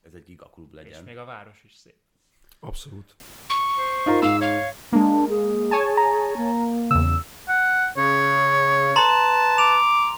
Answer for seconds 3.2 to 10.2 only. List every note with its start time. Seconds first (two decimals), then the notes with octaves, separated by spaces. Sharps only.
3.50 C#6
3.78 C5
4.06 D#4 F4 A#4
4.22 G#2 F5 E6
4.41 C#5 F5
4.93 G#3 A#3 D4
5.29 G#4
5.71 C#5 G#5 A5
5.97 A#5
6.37 A#3
6.91 E2 C#3 E6
7.48 F#5
7.97 C#3 C#5
8.96 B4 A5 A#5 C6
9.58 D6 F7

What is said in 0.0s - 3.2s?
ez egy gigaklub legyen. És még a város is szép. Abszolút.